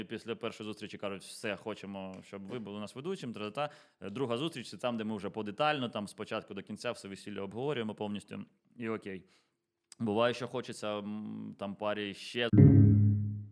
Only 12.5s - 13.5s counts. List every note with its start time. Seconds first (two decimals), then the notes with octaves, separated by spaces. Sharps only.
12.53 G#2
12.58 C#3
12.63 E2
12.68 G#2